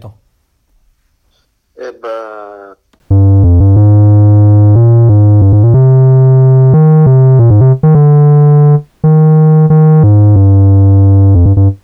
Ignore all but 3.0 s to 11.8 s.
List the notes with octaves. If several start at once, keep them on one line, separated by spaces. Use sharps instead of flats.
G2
F2
G2
G#2
A#2
G#2
G2
G#2
A#2
C3
D#3
C3
A#2
G#2
C3
D#3
D3
D#3
D#3
G#2
G2
F2
G2
G2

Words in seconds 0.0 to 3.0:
temps. Eh ben,